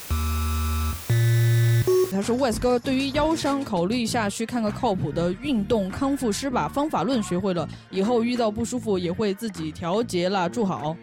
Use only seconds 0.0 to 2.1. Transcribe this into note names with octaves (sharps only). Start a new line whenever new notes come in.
D#2
A#2
F#4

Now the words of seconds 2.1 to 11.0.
他说：“West 哥，对于腰伤，考虑一下去看个靠谱的运动康复师吧。方法论学会了，以后遇到不舒服也会自己调节啦。祝好。